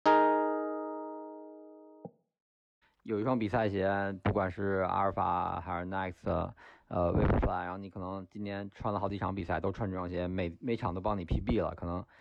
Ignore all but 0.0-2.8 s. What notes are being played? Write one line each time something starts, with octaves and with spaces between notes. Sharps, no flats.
D#4 G#4 A#4